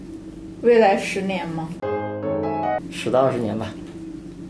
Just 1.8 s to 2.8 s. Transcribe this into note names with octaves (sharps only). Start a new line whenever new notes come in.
G#1 G#4 C5
F#2 D#3 G#3 C4 A4 C#5
E5 G#5
D#5 F#5